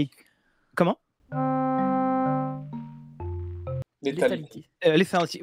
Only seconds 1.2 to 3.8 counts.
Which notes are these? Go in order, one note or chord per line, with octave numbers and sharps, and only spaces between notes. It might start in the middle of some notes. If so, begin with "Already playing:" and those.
D3 C4
G3
D3
A#3
F2
C3